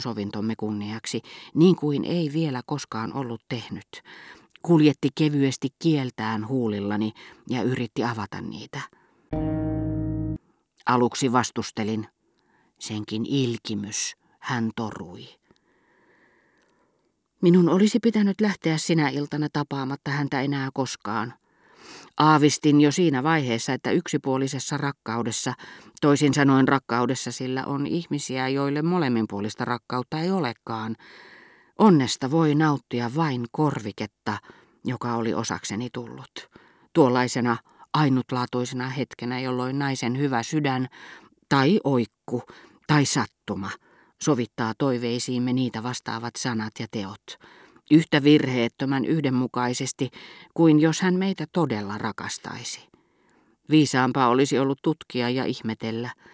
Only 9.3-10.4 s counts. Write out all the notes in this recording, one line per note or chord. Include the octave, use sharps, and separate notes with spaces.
A1 D#3